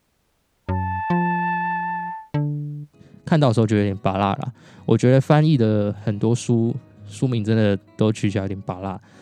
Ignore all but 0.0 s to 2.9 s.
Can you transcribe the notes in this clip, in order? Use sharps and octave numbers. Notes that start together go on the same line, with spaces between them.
F#2 A5
F3
D3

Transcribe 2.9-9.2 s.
看到的时候就有点拔辣了。我觉得翻译的很多书书名真的都取起来有点拔辣，